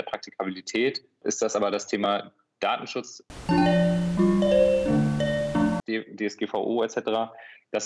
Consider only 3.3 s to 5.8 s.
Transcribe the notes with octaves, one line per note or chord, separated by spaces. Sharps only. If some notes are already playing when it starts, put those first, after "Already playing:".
F3 D4 F4 A5
G5
D5
G3 F4
D5
C5
D3 A3 D4
D5
F3 A3 D4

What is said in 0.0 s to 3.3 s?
Praktikabilität, ist das aber das Thema Datenschutz,